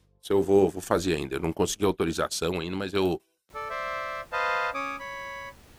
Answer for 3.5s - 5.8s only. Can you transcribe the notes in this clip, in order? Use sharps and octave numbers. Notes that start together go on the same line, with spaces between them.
A4 D5
C5 D5 E5
B4 C5 D#5 F5 A5
C#4 C#5 D6 D#6
C#5 B5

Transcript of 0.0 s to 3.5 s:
Isso eu vou, vou fazer ainda. Eu não consegui autorização ainda, mas eu,